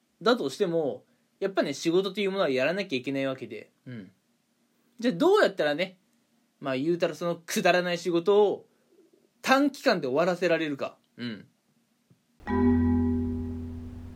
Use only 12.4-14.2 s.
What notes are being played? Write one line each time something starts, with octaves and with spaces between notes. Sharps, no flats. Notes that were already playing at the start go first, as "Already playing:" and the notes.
F2 G#3 B3 G4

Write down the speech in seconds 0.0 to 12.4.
だとしてもやっぱね仕事というものはやらなきゃいけないわけで、うん、じゃあどうやったらねまあ言うたらそのくだらない仕事を短期間で終わらせられるか、うん、